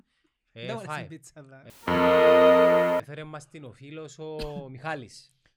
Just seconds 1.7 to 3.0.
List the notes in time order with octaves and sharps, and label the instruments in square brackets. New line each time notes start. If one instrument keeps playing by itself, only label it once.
[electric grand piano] F2 [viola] A#4 D#5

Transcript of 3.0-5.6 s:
Έφερε μας την ο φίλος ο Μιχάλης.